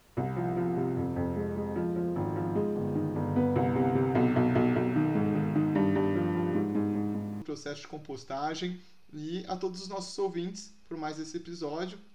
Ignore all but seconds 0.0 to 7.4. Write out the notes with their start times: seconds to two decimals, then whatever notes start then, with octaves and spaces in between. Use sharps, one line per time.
0.17 C2
0.36 F3
0.57 F3
0.77 C3
0.97 F2
1.16 F2
1.36 G#3
1.57 G#3
1.76 F3
1.96 F3
2.16 G#1
2.36 F3
2.55 G#3
2.75 G1
2.95 D#3
3.16 G1
3.36 B3
3.56 C2
3.76 C3
3.95 C3
4.15 B1
4.36 B1
4.55 B1
4.76 B1
4.96 D#3
5.15 G#2
5.35 D#3
5.55 D#3
5.75 G2
5.95 G2
6.15 F3
6.35 F3
6.55 G#2
6.75 G#2
6.95 G#2
7.15 G#2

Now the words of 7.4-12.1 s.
processo de compostagem e a todos os nossos ouvintes por mais esse episódio.